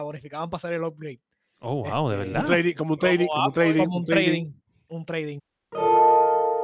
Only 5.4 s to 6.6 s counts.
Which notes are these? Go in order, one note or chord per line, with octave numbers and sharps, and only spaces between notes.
F4 A4 A#4 D#5